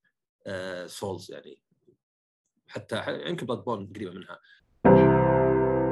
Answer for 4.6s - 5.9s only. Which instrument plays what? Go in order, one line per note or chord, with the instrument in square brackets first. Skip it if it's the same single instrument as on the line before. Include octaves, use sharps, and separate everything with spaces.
[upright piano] C2 C3 E3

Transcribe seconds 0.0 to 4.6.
آه Souls يعني. حتى يمكن Bloodborne قريبة منها.